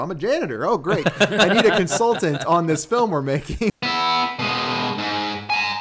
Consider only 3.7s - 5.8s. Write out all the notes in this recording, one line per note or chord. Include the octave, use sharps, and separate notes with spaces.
B3 E4
B2 G#3
G#2
G#5 A#5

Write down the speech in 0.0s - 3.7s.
I'm a janitor. Oh, great. I need a consultant on this film we're making.